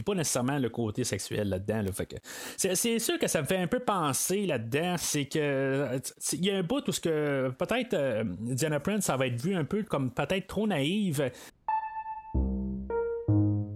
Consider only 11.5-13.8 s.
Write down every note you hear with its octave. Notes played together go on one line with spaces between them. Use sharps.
A5
C2
A#4
G#2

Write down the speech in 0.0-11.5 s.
pas nécessairement le côté sexuel là-dedans. c'est, sûr que ça me fait un peu penser là-dedans, c'est que il y a un bout où ce que peut-être Diana Prince ça va être vu un peu comme peut-être trop naïve,